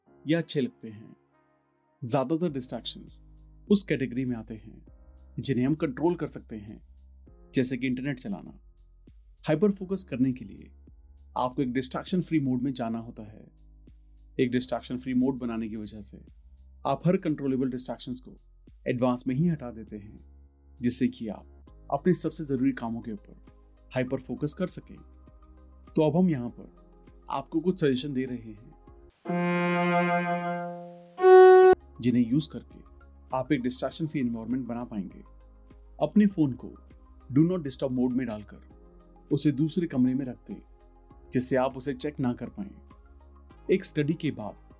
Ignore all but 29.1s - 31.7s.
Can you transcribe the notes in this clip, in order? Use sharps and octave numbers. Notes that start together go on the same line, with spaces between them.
F3
F#4